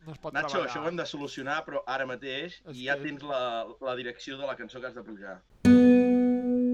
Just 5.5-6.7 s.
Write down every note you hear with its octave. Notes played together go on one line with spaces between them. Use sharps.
B3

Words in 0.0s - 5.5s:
No es pot Nacho, treballar. això ho hem de solucionar, però ara mateix És i ja que- tens la, la direcció de la cançó que has de pujar.